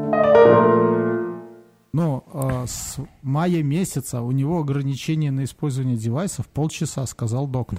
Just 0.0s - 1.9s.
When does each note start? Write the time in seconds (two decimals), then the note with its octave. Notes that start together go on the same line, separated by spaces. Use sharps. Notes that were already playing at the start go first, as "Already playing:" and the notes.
Already playing: D3 A3
0.13 D#5
0.23 D5
0.35 A#4
0.45 A#2 F3 A3 A#4